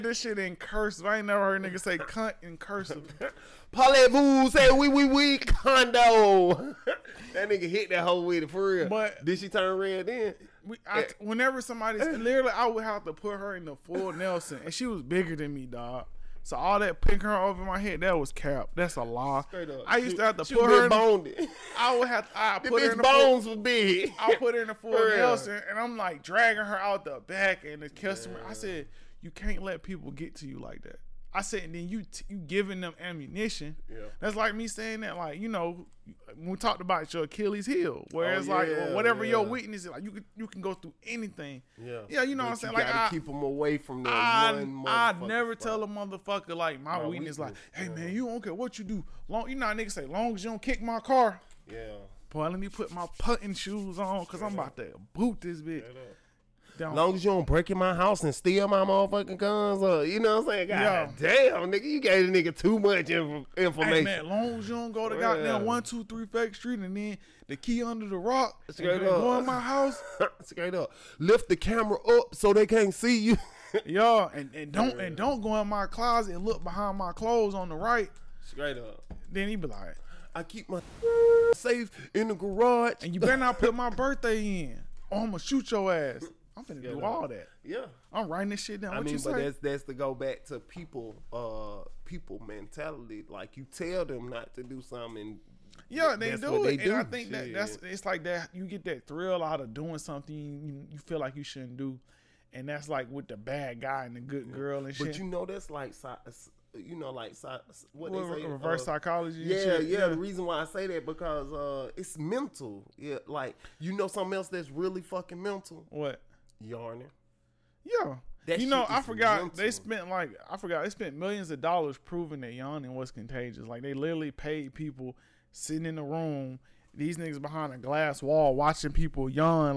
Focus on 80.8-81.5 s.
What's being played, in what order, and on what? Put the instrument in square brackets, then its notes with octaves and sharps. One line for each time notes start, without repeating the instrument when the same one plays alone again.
[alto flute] A#4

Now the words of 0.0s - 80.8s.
this shit in cursive. I ain't never heard a nigga say cunt in cursive. Parlez-vous, say we we we condo. that nigga hit that whole with it for real. But- did she turn red then? We, I, eh. whenever somebody's eh. literally, I would have to put her in the full Nelson, and she was bigger than me, dog. So all that picking her over my head, that was cap. That's a lie. Straight up. I used to have to she put was her. In, boned. I would have. To, I put her in the full, bones were big. I put her in the full Nelson, and I'm like dragging her out the back, and the customer. I said, you can't let people get to you like that. I said, and then you t- you giving them ammunition. Yeah. That's like me saying that, like you know, we talked about your Achilles heel, where Oh, it's like yeah, whatever your yeah. weekness is, like you can you can go through anything. Yeah. Yeah, you know But what I'm saying? Like, gotta I- keep them away from that I, one. I never spot. tell a motherfucker like my, My weakness, like, hey yeah. man, you don't care what you do. Long, you know how niggas say, long as you don't kick my car. Yeah. Boy, let me put my putting shoes on because I'm about to boot this bitch. Down. long as you don't break in my house and steal my motherfucking guns, or you know what I'm saying? God damn, nigga, you gave the nigga too much inf- Hey information. man, long as you don't go to Yeah. goddamn one two three fake street and then the key under the rock, Straight up. go in my house, Straight up, lift the camera up so they can't see you. yo, and, and don't and don't go in my closet and look behind my clothes on the right. Straight up, Then he be like, I keep my